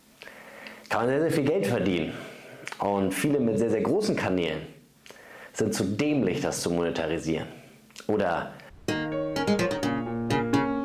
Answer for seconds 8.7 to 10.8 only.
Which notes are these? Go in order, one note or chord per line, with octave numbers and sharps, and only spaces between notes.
D#3 A#3
C#5
C#4 A#4
G#3
F3 C#5
D#3
A#2 C#3
A#2
C#3 A#3
C#3 C#4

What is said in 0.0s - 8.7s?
kann man sehr, sehr viel Geld verdienen. Und viele mit sehr, sehr großen Kanälen sind zu dämlich, das zu monetarisieren. Oder